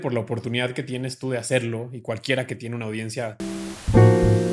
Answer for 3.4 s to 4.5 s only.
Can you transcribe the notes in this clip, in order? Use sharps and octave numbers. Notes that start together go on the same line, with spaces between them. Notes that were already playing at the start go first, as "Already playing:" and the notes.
Already playing: G3 E4
A#2
A2 F3 A#3 D#4 F#4
G#2